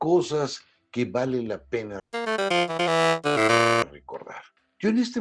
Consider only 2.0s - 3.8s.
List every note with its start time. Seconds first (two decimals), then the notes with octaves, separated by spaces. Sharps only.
2.13 A#3
2.26 A3
2.38 G3
2.50 F3
2.69 E3
2.79 F3
2.87 E3
3.24 D3
3.37 A2
3.49 A#2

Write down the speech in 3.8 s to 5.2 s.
recordar. Yo en este